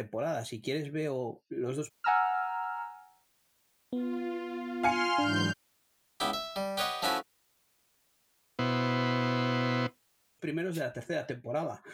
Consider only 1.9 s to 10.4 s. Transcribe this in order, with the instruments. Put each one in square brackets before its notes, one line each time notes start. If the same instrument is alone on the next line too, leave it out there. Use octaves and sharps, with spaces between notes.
[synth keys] F#5 G#5 A#5 E6 F6
[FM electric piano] B3 [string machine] F4
[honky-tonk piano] F5 G#5 C#7 [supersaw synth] C6 F6
[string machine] G#2 E3 F#3 [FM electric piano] D4 [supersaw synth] G6
[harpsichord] C#2 B3 E4 G4
E5
G3
G4 B4 C#5 D#5 F#5
F3 A3 C#4 E4 F#4 B4
[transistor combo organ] B2 B3 E4 C5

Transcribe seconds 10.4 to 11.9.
primeros de la tercera temporada.